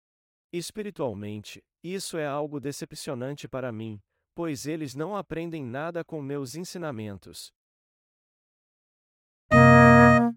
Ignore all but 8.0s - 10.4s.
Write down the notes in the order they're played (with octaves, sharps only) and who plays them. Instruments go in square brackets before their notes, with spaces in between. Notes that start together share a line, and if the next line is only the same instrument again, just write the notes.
[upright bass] F#2 C3 [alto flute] A#3 [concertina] D#5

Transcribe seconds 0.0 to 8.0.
Espiritualmente, isso é algo decepcionante para mim, pois eles não aprendem nada com meus ensinamentos.